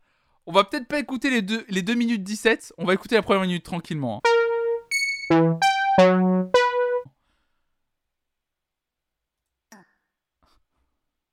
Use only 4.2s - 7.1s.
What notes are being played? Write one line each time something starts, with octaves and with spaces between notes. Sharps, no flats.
A#4
C#7
E3
G5
F#3
B4